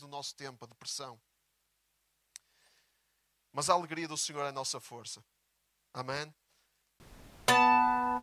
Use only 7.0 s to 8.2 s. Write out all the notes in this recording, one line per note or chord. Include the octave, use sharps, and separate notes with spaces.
B3 A5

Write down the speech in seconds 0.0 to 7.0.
do nosso tempo, a depressão. Mas a alegria do Senhor é a nossa força. Amém?